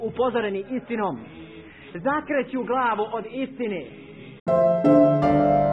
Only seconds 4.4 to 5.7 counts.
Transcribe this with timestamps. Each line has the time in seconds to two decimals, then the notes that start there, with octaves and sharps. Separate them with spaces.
4.47 F3 C5 E5
4.84 D3 C5 E5
5.22 G1 D5 F5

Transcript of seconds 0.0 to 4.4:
upozoreni istinom, zakreću glavu od istine,